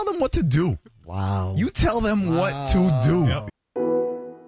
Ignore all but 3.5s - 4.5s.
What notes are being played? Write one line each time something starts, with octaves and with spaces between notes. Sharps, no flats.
E3 B3 F#4 B4